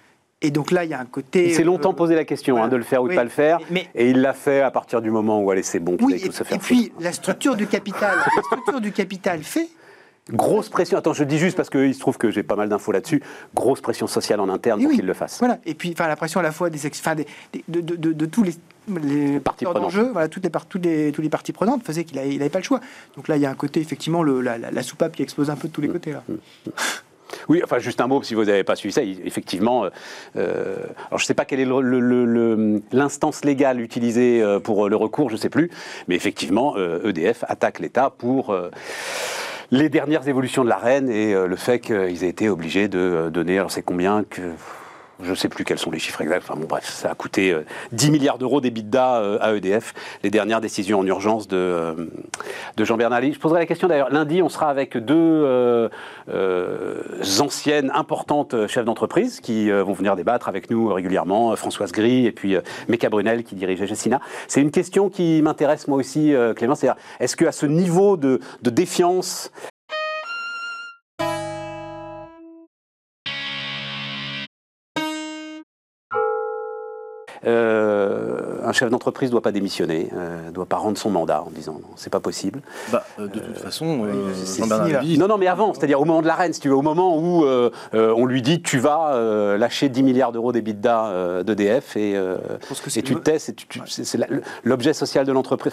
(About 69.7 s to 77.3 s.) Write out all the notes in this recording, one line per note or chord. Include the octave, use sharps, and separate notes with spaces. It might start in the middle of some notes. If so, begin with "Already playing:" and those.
D#5
F6
G1 E4 D#5 G#5
C#2 C#4
D#4
A4 B4 G#5 C6 E6 F6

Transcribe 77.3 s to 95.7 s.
euh, un chef d'entreprise ne doit pas démissionner, ne doit pas rendre son mandat en disant non, c'est pas possible Bah, euh, de toute façon, euh, c'est Jean-Bernard non, non, mais avant, c'est-à-dire au moment de la reine, si tu veux, au moment où euh, euh, on lui dit tu vas euh, lâcher 10 milliards d'euros d'EBITDA euh, d'EDF et, euh, tu le- te tais, c'est l'objet social de l'entreprise.